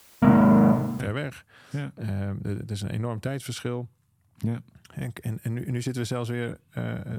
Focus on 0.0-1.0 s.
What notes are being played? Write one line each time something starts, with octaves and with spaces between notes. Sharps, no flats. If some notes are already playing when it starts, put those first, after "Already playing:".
C3 G#3 A#3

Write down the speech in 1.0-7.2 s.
ver weg. Ja. Uh, er is een enorm tijdsverschil. Ja. En, en, en nu, nu, zitten we zelfs weer uh,